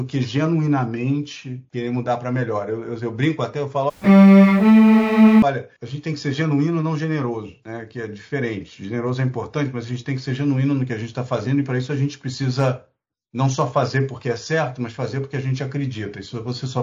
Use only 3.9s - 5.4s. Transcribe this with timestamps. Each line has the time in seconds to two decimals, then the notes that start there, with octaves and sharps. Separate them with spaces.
4.03 G3
4.63 A3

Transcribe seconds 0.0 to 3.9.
que genuinamente querer mudar para melhor. Eu, eu, eu, brinco até, eu falo,